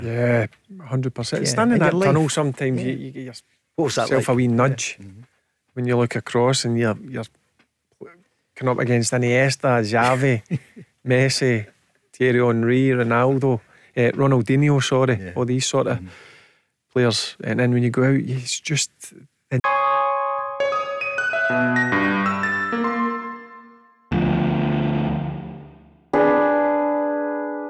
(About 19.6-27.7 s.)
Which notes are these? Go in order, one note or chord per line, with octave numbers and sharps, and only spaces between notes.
C#5 G#5 C6 C#6 D#6 G#6
C#5
D#6
D#7
F#6
E5
B2
A#6
G2
E6
A6
A#3
C6
D2 F3
D4 G#4 B4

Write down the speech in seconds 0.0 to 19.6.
Yeah, hundred Yeah, percent. Standing in that tunnel, sometimes Yeah. you, you get What was that yourself like? a wee nudge when you look across and you're you're coming up against Iniesta, Xavi, Messi, Thierry Henry, Ronaldo, eh, Ronaldinho. Sorry, Yeah. all these sort of players. And then when you go out, it's just the